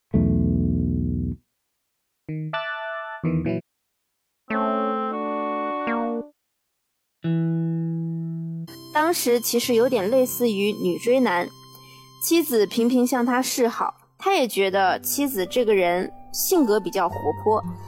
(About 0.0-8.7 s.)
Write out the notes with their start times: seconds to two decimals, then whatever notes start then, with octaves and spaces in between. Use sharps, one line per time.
0.14 B1 E2 A3
2.29 D#3
2.53 E5 A5 D6 E6 F#6 A6
3.24 E2 D#3 E3
3.45 A#2 E3 F#3 E4
4.50 A3 C4 C#4
5.12 D4 F#4
5.87 A#3
7.24 E3